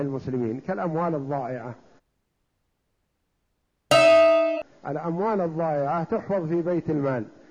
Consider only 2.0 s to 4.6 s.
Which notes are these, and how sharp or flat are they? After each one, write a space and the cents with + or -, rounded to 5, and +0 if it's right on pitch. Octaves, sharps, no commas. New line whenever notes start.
D#4 +0 E5 +0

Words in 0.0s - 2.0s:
المسلمين كالأموال الضائعة.